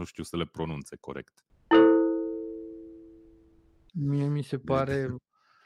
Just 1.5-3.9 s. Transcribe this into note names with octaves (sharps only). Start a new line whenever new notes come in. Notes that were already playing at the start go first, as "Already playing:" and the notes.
E4 A4 C5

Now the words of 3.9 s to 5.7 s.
Mie mi se pare